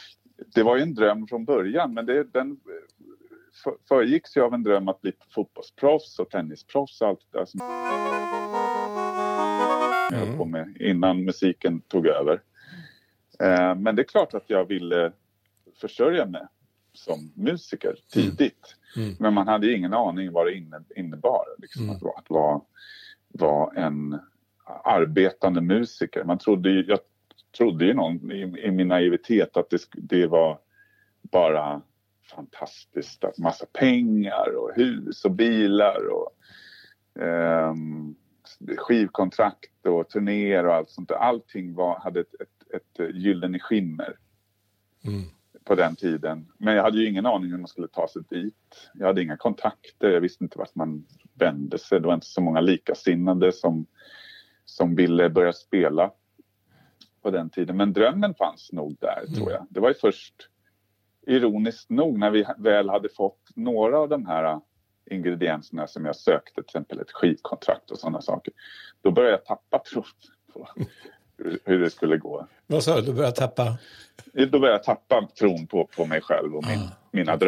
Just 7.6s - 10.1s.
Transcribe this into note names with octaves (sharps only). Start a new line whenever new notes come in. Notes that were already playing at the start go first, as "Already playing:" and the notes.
Already playing: B3
F4
B4
G#3 C#5
C#5
F4 B4
G#3 A#4
B3 A#4
G#3
F#4
G#3
D#4
B3 B4
C#5
F#4 D#5
F5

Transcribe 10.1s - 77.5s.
mm. jag höll på med innan musiken tog över. Eh, men det är klart att jag ville försörja mig som musiker tidigt. Mm. Mm. Men man hade ingen aning vad det innebar liksom, mm. att, att vara, vara en arbetande musiker. Man trodde ju, jag trodde ju någon, i, i min naivitet att det, det var bara fantastiskt. Att massa pengar och hus och bilar och eh, skivkontrakt och turnéer och allt sånt Allting var, hade ett, ett ett gyllene skimmer mm. på den tiden. Men jag hade ju ingen aning hur man skulle ta sig dit. Jag hade inga kontakter, jag visste inte vart man vände sig. Det var inte så många likasinnade som, som ville börja spela på den tiden. Men drömmen fanns nog där, mm. tror jag. Det var ju först, ironiskt nog, när vi väl hade fått några av de här ingredienserna som jag sökte, till exempel ett skivkontrakt och sådana saker. Då började jag tappa tron på hur det skulle gå. Vad sa du? Du började tappa? Då började jag tappa tron på, på mig själv och min, ah, mina okay.